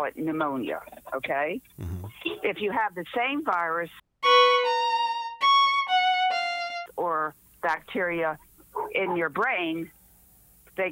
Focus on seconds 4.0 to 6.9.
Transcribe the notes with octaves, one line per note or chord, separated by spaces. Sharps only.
B4 C#6
A#5
C#6
F#5
F5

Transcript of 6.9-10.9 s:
or bacteria in your brain, they